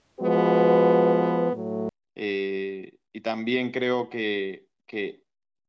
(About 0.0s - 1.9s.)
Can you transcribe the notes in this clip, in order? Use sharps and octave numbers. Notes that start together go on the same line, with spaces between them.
F3 G#3 B3 F#4 B4
A2 F#3 A3